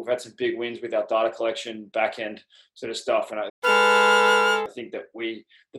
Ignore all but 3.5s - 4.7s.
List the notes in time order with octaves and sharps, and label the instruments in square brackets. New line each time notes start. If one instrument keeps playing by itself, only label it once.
[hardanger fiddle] G#3 A4 [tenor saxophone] B4 [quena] F6